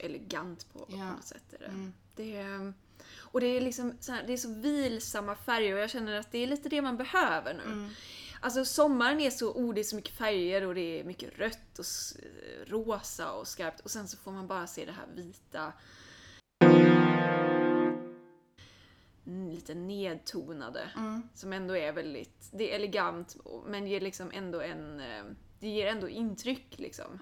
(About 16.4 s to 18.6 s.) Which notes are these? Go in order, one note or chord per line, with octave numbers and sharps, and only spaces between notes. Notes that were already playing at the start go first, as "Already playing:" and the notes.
D#3 F3 B3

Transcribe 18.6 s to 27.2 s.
lite nedtonade. Mm. Som ändå är väldigt, det är elegant men ger liksom ändå en, eh, det ger ändå intryck liksom.